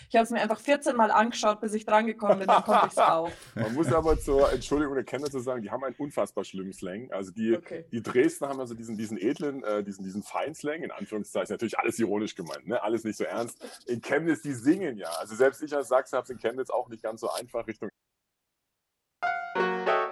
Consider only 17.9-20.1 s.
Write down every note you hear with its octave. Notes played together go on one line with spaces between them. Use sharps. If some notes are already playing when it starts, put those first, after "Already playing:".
F5 F#5
F#3 A#3 F#4
F#4 A4 C#5 D#5 E5 G5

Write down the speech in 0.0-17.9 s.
Ich habe es mir einfach 14 Mal angeschaut, bis ich drangekommen bin, dann konnte ich es auch. Man muss aber zur Entschuldigung der Chemnitzer sagen, die haben einen unfassbar schlimmen Slang. Also die, okay. die Dresdner haben also diesen, diesen edlen, äh, diesen, diesen Feinslang, in Anführungszeichen, natürlich alles ironisch gemeint, ne? alles nicht so ernst. In Chemnitz, die singen ja. Also selbst ich als Sachse habe es in Chemnitz auch nicht ganz so einfach Richtung